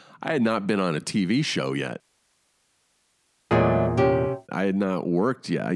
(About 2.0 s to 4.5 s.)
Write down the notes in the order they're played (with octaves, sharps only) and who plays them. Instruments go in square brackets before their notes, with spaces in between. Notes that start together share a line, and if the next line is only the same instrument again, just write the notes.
[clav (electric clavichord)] E2 A#2 G#4 [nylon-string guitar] F#3 G#3 A3
[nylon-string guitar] C3 C#4 G4